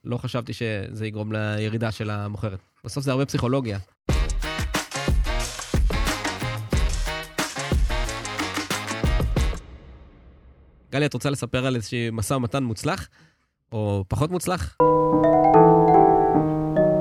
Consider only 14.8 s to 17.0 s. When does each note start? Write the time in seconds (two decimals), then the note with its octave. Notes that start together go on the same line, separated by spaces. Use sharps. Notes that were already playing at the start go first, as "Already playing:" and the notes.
Already playing: D#3 B4 B5
15.12 D#3
15.24 E5
15.33 F#5
15.44 G5
15.54 E3 A4 A5
15.88 F#5
15.94 E4 G4 G5
16.35 D#3
16.76 F#3 D#5